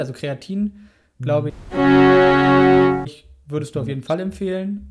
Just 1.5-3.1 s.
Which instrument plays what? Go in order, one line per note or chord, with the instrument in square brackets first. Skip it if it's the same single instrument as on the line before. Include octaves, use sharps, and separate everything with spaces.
[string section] C#3 F#3 C#4 F#4